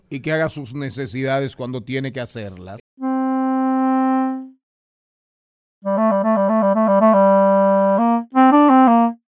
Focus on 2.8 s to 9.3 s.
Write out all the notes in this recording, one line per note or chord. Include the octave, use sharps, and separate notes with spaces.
C4
G3
A3
G3
A3
G3
A3
G3
A3
G3
A3
G3
A#3
C4
D4
C4
A#3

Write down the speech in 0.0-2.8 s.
Y que haga sus necesidades cuando tiene que hacerlas.